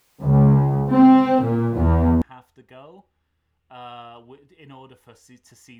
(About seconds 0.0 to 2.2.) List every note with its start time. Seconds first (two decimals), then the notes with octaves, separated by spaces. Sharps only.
0.22 C#2
0.90 C4
1.42 A#2
1.76 E2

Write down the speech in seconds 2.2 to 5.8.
have to go, uh, in order for to see